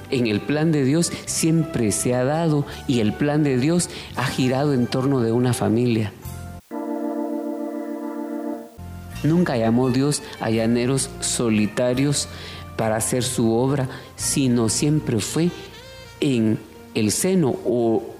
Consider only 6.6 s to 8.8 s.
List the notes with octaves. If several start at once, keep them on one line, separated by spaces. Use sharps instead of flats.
A#3 D4 E4